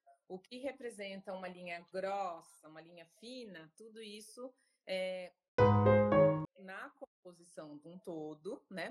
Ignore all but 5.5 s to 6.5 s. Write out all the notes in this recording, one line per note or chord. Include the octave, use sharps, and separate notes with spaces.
G#2 B4
G#3 C5
D#3 C#5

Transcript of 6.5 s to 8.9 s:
na composição de um todo, né?